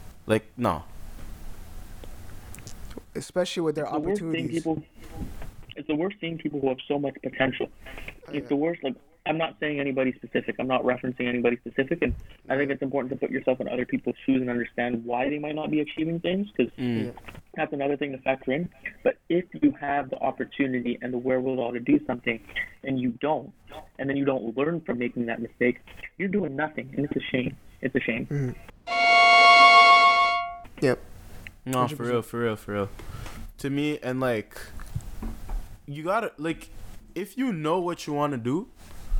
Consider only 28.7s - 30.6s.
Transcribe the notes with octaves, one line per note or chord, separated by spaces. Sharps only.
F5 C#6